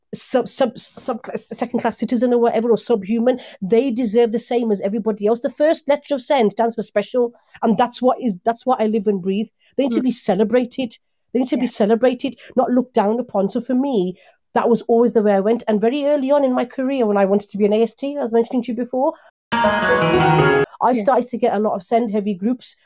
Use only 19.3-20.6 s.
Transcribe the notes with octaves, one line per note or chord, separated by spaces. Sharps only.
A#3
G#3 D#5
F#3
B4
E3
F#4
D#3
C#3 G#4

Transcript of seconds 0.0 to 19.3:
sub sub sub second class citizen or whatever or subhuman. They deserve the same as everybody else. The first letter of SEND stands for special, and that's what is that's what I live and breathe. They need to mm. be celebrated. They need to be celebrated, not looked down upon. So for me, that was always the way I went. And very early on in my career, when I wanted to be an AST, I was mentioning to you before,